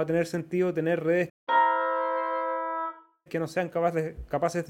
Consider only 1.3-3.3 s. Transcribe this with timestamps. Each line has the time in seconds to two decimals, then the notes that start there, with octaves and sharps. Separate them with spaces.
1.49 E4 A#4 C5